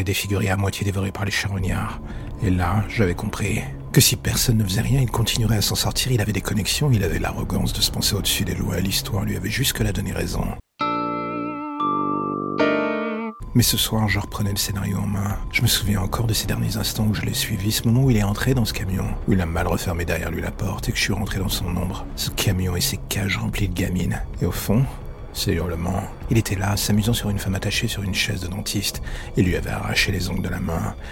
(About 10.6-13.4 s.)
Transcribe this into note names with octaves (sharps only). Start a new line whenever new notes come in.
A#1 D4 E6
G1 D6
A3 D4 D#4 A#4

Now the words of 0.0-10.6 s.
et défigurée à moitié dévorée par les charognards. Et là, j'avais compris. Que si personne ne faisait rien, il continuerait à s'en sortir, il avait des connexions, il avait l'arrogance de se penser au-dessus des lois, l'histoire lui avait jusque-là donné raison.